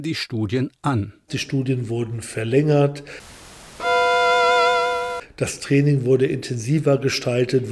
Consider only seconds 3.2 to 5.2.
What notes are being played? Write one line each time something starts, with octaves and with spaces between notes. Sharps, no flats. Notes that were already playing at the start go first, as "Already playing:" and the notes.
B4 F5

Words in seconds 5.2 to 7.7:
das Training wurde intensiver gestaltet,